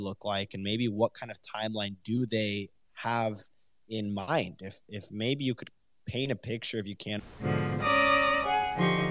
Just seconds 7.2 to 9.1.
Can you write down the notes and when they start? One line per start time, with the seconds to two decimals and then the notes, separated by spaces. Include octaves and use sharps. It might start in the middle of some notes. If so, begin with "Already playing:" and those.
7.40 G#2 B2 D3 F3
7.82 C#4 D5 A#5 D6 D#6
8.45 G#4 F#5
8.76 D3 F3 D#4 G4 C6 C#6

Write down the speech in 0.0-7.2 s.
look like and maybe what kind of timeline do they have in mind. If if maybe you could paint a picture if you can